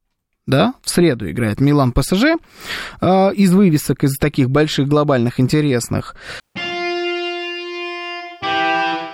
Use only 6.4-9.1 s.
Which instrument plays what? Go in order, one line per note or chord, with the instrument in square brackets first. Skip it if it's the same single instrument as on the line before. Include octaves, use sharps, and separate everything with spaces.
[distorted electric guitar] F4
[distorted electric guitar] E4 B4 [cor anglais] G4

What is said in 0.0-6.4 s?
Да, в среду играет Милан ПСЖ а, из вывесок, из таких больших, глобальных, интересных.